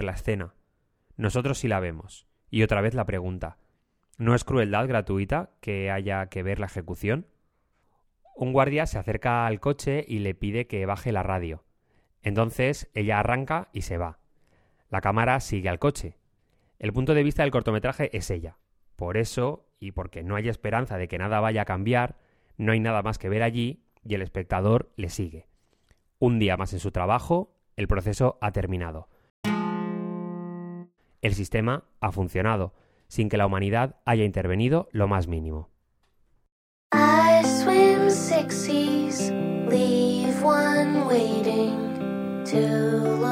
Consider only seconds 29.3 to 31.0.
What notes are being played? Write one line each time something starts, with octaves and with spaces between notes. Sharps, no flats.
F3 G#3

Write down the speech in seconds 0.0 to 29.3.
la escena. Nosotros sí la vemos. Y otra vez la pregunta ¿No es crueldad gratuita que haya que ver la ejecución? Un guardia se acerca al coche y le pide que baje la radio. Entonces ella arranca y se va. La cámara sigue al coche. El punto de vista del cortometraje es ella. Por eso, y porque no hay esperanza de que nada vaya a cambiar, no hay nada más que ver allí y el espectador le sigue. Un día más en su trabajo, el proceso ha terminado.